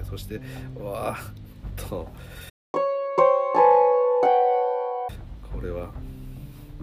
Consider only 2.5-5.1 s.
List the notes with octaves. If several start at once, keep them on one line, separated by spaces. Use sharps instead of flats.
C#5 C#6
C5 C#5 G5
B4 G#5 A5
F#5 G5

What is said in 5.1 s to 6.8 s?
これは